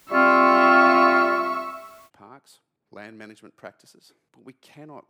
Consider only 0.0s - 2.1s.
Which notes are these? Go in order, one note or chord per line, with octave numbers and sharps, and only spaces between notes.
G3 C4 F4 E5 C#6